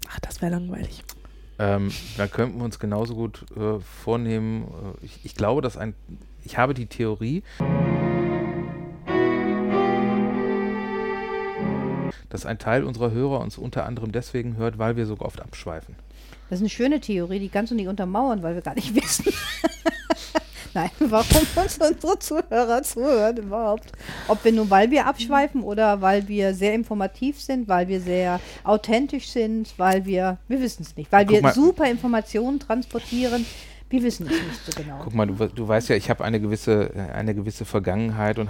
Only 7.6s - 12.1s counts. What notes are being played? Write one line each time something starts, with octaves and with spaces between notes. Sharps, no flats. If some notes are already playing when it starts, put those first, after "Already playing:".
Already playing: E2 C#3 F3 A3
D#4 F4
B2 G#3 E4 F#4
F4 G4
G4 A4
F2 C#3 F3 G#3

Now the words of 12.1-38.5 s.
dass ein Teil unserer Hörer uns unter anderem deswegen hört, weil wir so oft abschweifen. Das ist eine schöne Theorie, die kannst du nicht untermauern, weil wir gar nicht wissen. Nein, warum uns unsere Zuhörer zuhören überhaupt. Ob wir nun, weil wir abschweifen oder weil wir sehr informativ sind, weil wir sehr authentisch sind, weil wir, wir wissen es nicht, weil Guck wir super Informationen transportieren, wir wissen es nicht so genau. Guck mal, du, du weißt ja, ich habe eine gewisse, äh, eine gewisse Vergangenheit und